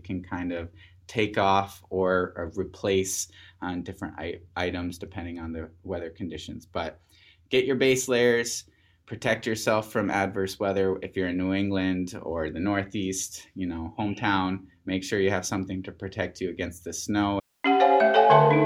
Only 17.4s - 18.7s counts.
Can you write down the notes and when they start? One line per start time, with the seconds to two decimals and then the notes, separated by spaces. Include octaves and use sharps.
17.64 C#4 G4 F#5
17.80 G4 C5 C#5 F5 G#5
18.00 A3 E5
18.14 A4 C#5 F5 G5 G#5
18.30 D3 A4 A#4 E5 A5 C6
18.51 D4 D#4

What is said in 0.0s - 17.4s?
can kind of take off or, or replace on different I- items depending on the weather conditions but get your base layers protect yourself from adverse weather if you're in New England or the Northeast, you know, hometown. Make sure you have something to protect you against the snow.